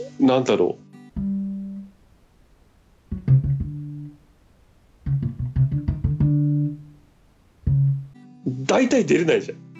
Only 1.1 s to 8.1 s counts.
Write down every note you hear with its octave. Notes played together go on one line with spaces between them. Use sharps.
G3
F#3
C3
C#3
D3
C#3
A#2
B2
C3
D3
D#3
D3
D3
C#3